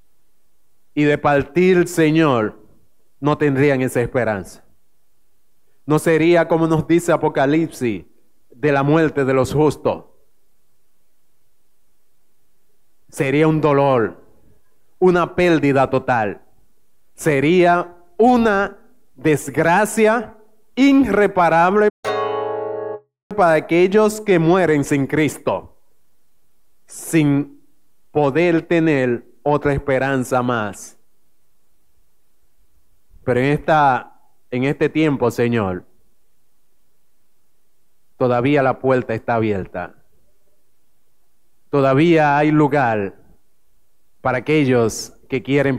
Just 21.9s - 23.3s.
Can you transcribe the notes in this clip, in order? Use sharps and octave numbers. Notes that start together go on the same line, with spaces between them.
A2 G#3 C#4 F#5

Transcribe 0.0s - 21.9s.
Y de partir, Señor, no tendrían esa esperanza. No sería como nos dice Apocalipsis de la muerte de los justos. Sería un dolor, una pérdida total. Sería una desgracia irreparable